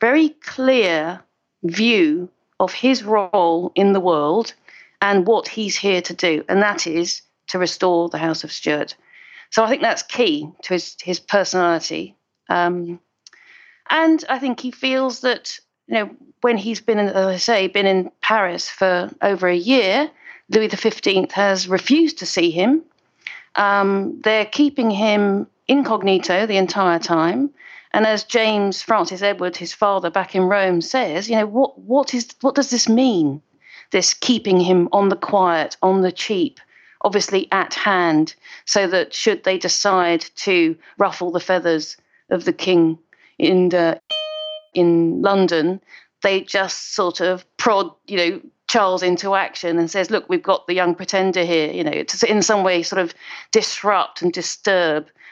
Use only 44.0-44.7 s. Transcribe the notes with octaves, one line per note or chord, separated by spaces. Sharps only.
D#5